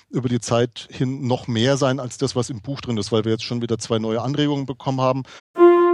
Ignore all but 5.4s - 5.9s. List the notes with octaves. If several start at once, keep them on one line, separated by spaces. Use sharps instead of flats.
F4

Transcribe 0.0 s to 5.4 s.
über die Zeit hin noch mehr sein als das, was im Buch drin ist, weil wir jetzt schon wieder zwei neue Anregungen bekommen haben.